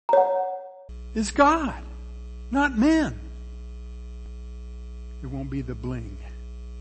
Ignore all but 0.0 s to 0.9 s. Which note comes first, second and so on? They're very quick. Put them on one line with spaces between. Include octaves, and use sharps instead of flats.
A#5 C#5 F#5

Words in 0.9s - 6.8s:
is God, not men. It won't be the bling.